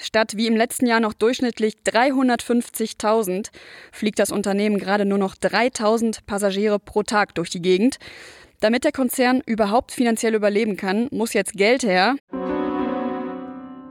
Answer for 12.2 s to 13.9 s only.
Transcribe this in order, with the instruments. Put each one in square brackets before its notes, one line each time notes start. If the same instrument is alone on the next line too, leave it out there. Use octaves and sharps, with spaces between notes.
[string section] F#3 B3 F#4 [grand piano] C4
[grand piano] D4
D4
C4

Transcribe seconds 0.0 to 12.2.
Statt wie im letzten Jahr noch durchschnittlich 350.000 fliegt das Unternehmen gerade nur noch 3.000 Passagiere pro Tag durch die Gegend. Damit der Konzern überhaupt finanziell überleben kann, muss jetzt Geld her.